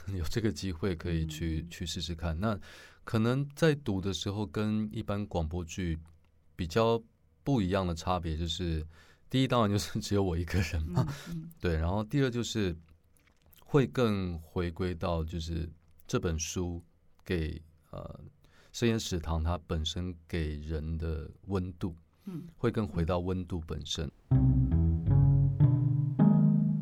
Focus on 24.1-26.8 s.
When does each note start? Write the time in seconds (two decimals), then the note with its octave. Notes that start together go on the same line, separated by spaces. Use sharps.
24.31 B1 C3
24.71 E2
25.06 G1 C#3
25.60 B2 D3
26.19 D#3 F#3 G#3 A#3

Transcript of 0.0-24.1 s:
有这个机会可以去、嗯、去试试看。那可能在读的时候跟一般广播剧比较。不一样的差别就是，第一当然就是只有我一个人嘛，对。然后第二就是会更回归到就是这本书给呃深夜食堂它本身给人的温度，嗯，会更回到温度本身。